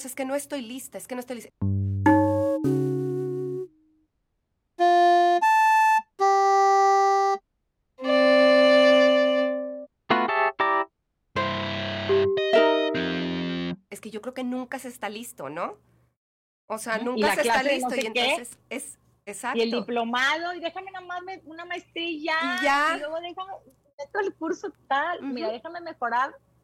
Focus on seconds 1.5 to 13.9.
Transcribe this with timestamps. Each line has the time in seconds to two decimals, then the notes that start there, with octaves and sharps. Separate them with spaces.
1.62 G2
2.06 D#4 C#5
2.64 C#3 F#4
4.80 F4
5.42 A5
6.20 G4
8.03 C4 D5
10.10 A3 B3 F4 F#4 B4
10.28 G4 G#4 C#5 E5 A5
10.60 E4 G4 D5 A#5 D6
11.36 G2 E4 C5
12.09 G4
12.38 D#5
12.53 D#4 A#4 E5
12.95 F3 C4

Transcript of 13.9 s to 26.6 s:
Es que yo creo que nunca se está listo, ¿no? O sea, nunca se está listo. y entonces es exacto. Y el diplomado, y déjame nada más una maestría. Y ya. Y luego déjame, meto el curso tal. Mira, déjame mejorar